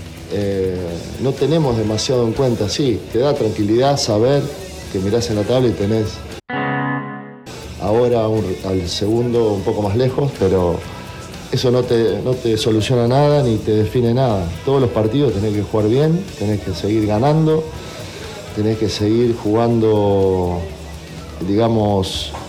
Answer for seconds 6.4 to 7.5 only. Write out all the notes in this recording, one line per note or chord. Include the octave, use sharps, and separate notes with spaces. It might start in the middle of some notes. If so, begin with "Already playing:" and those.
C#3 G#3 B3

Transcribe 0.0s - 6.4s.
Eh, no tenemos demasiado en cuenta, sí, te da tranquilidad saber que mirás en la tabla y tenés